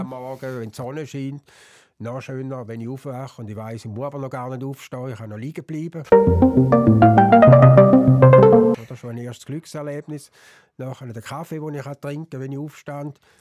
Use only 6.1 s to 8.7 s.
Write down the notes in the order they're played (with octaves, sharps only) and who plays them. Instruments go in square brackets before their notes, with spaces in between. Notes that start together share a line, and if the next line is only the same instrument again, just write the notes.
[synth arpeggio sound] G3 A#4
F2
C4
C3
A#3 D5
A2
A2 F5
G3 G5
A#3 F5
D#5
C3
D5
C3 D#5
G3 D5
C4
C3
C3 C5
C5
G3 A4
A#3